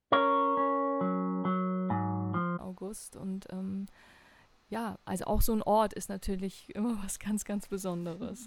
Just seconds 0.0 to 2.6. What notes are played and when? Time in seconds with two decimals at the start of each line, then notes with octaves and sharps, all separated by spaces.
0.12 C#4 A#4 C#5
0.57 C#4
1.01 F#3
1.45 F#3
1.90 G#2
2.34 F3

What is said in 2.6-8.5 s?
August und ähm, ja, also auch so ein Ort ist natürlich immer was ganz, ganz Besonderes.